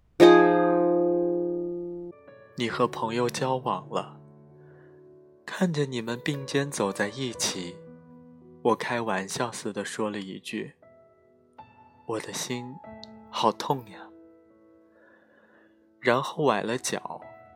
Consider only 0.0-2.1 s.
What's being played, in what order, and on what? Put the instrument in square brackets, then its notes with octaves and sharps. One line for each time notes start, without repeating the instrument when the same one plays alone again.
[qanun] F3 D#4 G#4 C5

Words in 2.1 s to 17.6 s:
你和朋友交往了。看着你们并肩走在一起，我开玩笑似的说了一句：“我的心好痛呀。”然后崴了脚，